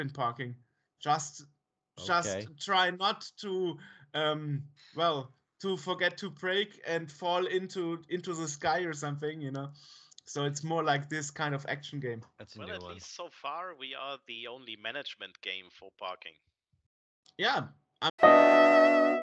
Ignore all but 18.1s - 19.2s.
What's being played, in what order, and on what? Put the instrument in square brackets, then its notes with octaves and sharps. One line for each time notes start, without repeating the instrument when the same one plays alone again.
[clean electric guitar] B3 D4 F#4 [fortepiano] D#5 [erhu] E5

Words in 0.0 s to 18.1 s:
in parking just just Okay. try not to um well to forget to brake and fall into into the sky or something you know so it's more like this kind of action game That's a Well, new at one. least so far, we are the only management game for parking. yeah i